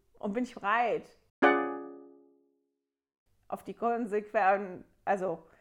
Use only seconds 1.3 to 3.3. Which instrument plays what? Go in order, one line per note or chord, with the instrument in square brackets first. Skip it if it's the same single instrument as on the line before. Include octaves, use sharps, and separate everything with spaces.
[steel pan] C#4 F4 G#4 D5 F#5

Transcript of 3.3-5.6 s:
auf die Konsequenzen also